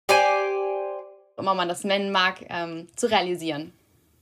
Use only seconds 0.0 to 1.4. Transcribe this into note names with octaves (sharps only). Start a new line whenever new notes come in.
G4 C5 D5 G#5